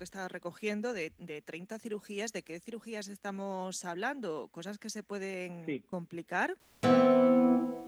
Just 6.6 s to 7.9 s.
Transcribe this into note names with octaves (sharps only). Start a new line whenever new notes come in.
E3 B3 C4